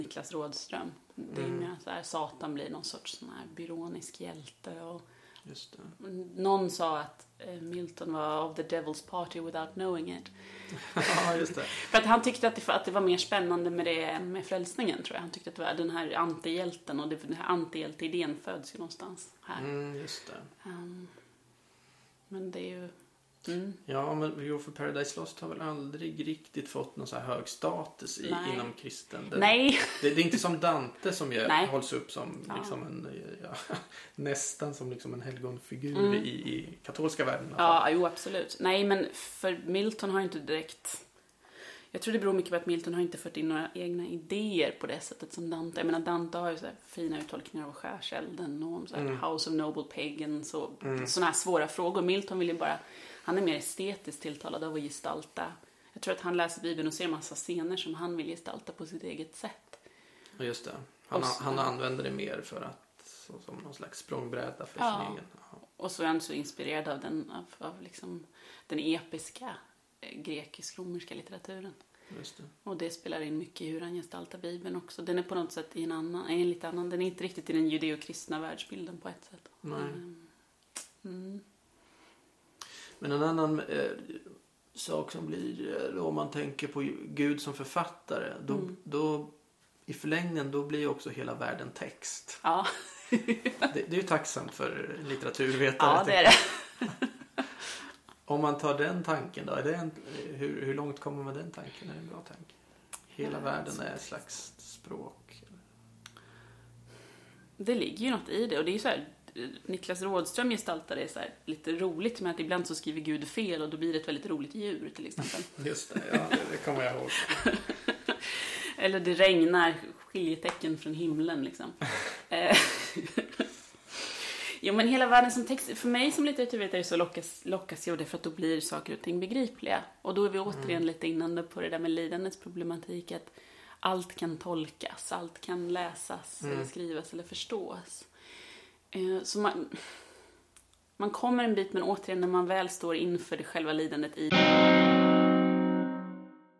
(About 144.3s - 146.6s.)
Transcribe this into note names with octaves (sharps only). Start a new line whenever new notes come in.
F#3 C4 D#4